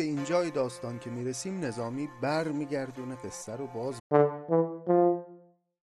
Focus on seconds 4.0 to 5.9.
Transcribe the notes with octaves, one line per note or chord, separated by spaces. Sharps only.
D3
E3
F3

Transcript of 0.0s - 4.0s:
اینجای داستان که می‌رسیم نظامی بر میگردونه قصه رو باز